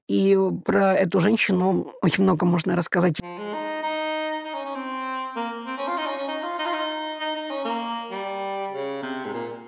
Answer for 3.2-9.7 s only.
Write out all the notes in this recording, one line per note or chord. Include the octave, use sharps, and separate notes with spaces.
F3
G#3
D#4
D#4
D#4
C#4
C#4
C4
A#3
C4
C#4
F4
D#4
C#4
C#4
D#4
F4
D#4
F4
D#4
D#4
D#4
C#4
A#3
G3
C#3
C3
G#2
A#2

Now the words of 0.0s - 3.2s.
И про эту женщину очень много можно рассказать.